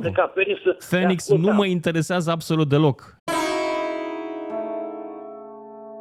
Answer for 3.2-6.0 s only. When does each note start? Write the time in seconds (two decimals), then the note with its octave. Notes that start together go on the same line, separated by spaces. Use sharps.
3.28 C#3 D#4 E4 F#4
4.50 A3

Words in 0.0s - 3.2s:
plecat Phoenix-ul, Phoenix le nu ascultam. mă interesează absolut deloc.